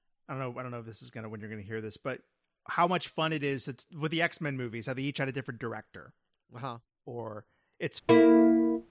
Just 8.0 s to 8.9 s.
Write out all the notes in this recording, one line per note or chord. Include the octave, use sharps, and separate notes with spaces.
A#3 E4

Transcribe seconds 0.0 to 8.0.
I don't know. I don't know if this is gonna when you're gonna hear this, but how much fun it is that's with the X Men movies. How they each had a different director, uh-huh or it's